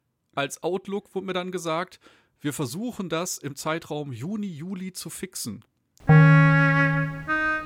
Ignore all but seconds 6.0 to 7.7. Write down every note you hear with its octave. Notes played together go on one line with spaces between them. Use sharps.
D#3 C#4
D#4